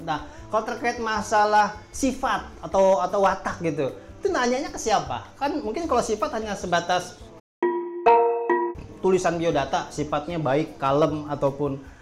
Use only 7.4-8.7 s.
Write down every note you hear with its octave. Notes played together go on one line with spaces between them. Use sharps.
F4
A#4 F5 A#5
F4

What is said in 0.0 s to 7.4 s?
Nah kalau terkait masalah sifat atau atau watak gitu, itu nanyanya ke siapa? Kan mungkin kalau sifat hanya sebatas